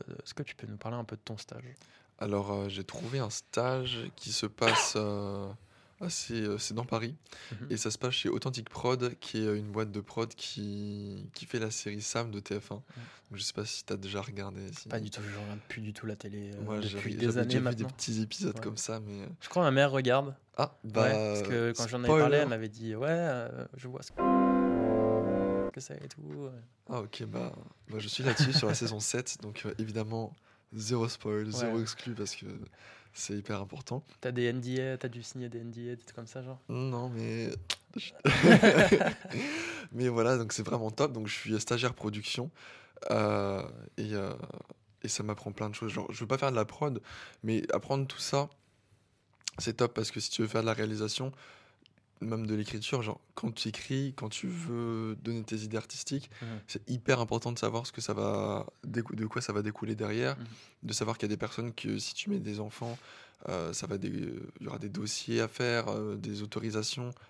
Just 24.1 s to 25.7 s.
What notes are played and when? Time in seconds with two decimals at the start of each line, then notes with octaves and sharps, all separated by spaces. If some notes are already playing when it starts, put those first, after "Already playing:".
24.17 G2 G3 C4 F4 C5
24.67 A2
25.16 G2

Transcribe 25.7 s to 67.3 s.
que c'est et tout. Ah, ok, bah, bah, je suis là-dessus sur la saison 7, donc euh, évidemment, zéro spoil, zéro exclu parce que c'est hyper important. T'as des NDA, t'as dû signer des NDA, des trucs comme ça, genre Non, mais. mais voilà, donc c'est vraiment top. Donc je suis stagiaire production euh, et, euh, et ça m'apprend plein de choses. Genre, je veux pas faire de la prod, mais apprendre tout ça, c'est top parce que si tu veux faire de la réalisation, même de l'écriture, genre quand tu écris, quand tu veux donner tes idées artistiques, c'est hyper important de savoir ce que ça va de quoi ça va découler derrière, Mhm. de savoir qu'il y a des personnes que si tu mets des enfants, euh, ça va il y aura des dossiers à faire, euh, des autorisations